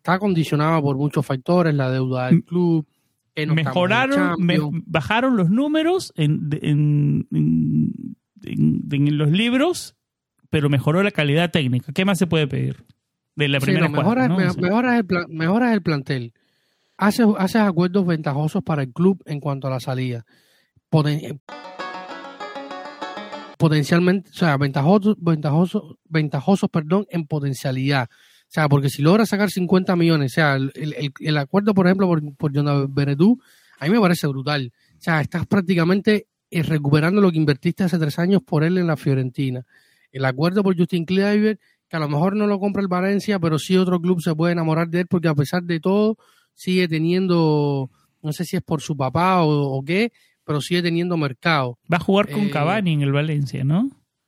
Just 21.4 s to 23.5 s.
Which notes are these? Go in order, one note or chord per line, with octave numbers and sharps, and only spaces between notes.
B3 D4
F#3
B3 F#4 C#5
F#3
C#4 E4 B4
C#4
G#4 D5
C#4
F#4 C#5
D4
F#4 A4 C#5
G#3
D4 A4 D5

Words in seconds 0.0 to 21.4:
está condicionado por muchos factores, la deuda del club. que no Mejoraron, me- bajaron los números en, en, en- en- en los libros, pero mejoró la calidad técnica. ¿Qué más se puede pedir? De la Sí, primera no, mejoras, escuadra, ¿no? me- Sí. mejoras el, plan- mejoras el plantel. Haces, haces acuerdos ventajosos para el club en cuanto a la salida. Poten-